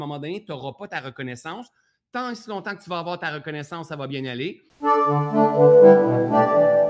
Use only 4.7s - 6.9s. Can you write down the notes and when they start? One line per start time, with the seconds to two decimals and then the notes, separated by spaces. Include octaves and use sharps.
4.83 D4 A4 D5
5.07 D3
5.32 A3 D4
5.55 D3 B4
5.80 G3 B3 E4
6.05 B2
6.29 A3 D4 G4 D5
6.54 E3 D5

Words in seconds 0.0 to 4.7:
moment donné, tu n'auras pas ta reconnaissance. Tant et si longtemps que tu vas avoir ta reconnaissance, ça va bien aller.